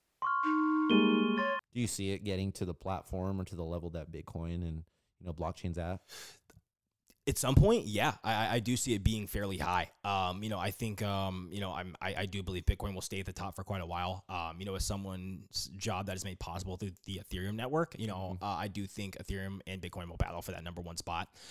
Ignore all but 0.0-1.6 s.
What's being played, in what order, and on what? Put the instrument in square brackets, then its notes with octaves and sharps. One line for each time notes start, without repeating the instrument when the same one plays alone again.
[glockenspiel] C6 C#6 F6
[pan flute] D#4
[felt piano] G3 G#3 A#3 [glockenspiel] A6 D#7 G7
[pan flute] C#5 [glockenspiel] C6 A6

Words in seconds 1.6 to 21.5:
Do you see it getting to the platform or to the level that Bitcoin and you know blockchain's at? At some point, yeah, I, I do see it being fairly high. Um, you know, I think, um, you know, I'm, I, I do believe Bitcoin will stay at the top for quite a while. Um, you know, as someone's job that is made possible through the Ethereum network, you know, uh, I do think Ethereum and Bitcoin will battle for that number one spot.